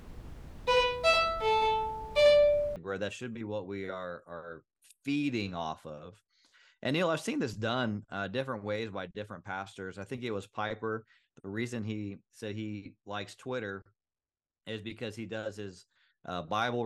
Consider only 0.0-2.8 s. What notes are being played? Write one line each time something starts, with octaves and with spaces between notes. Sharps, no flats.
B4
E5
A4
D5